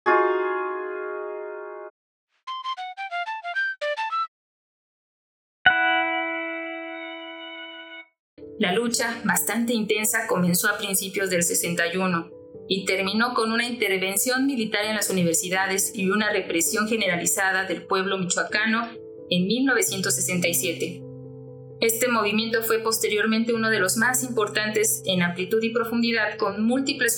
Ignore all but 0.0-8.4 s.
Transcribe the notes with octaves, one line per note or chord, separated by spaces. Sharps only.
D#4 F4 F#4 G#4
C6
C6
F#5
G5
F5
A5
F5
G6
D5
A5
E6
E4 F#5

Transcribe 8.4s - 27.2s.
la lucha, bastante intensa, comenzó a principios del 61 y terminó con una intervención militar en las universidades y una represión generalizada del pueblo michoacano en 1967. Este movimiento fue posteriormente uno de los más importantes en amplitud y profundidad con múltiples